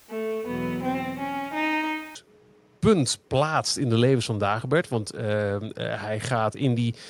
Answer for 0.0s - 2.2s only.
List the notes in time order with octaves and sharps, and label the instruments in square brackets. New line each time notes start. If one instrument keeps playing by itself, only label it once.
[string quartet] A3
E2 B2 F#3 B3
C4
C#4
D#4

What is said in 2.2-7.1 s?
tijdspunt plaatst in de levens van Dagobert. Want ehm, eh, hij gaat in die